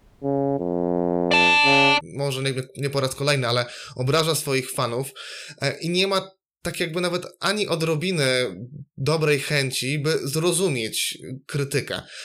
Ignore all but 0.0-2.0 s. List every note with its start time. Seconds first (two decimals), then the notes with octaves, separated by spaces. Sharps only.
0.23 C#3
0.59 F2
1.31 D5 A5
1.65 C#3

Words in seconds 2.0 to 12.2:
może nie, nie po raz kolejny, ale obraża swoich fanów e, i nie ma tak jakby nawet ani odrobiny dobrej chęci, by zrozumieć krytykę.